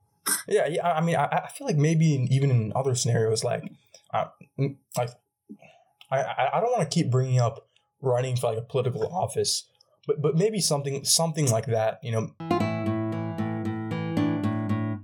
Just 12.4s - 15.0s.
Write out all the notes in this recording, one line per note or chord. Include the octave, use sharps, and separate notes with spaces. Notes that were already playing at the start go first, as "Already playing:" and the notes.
Already playing: E3
F4
A2 E4
A2
E3
A2
A2
E3
A2 D4
A2
A2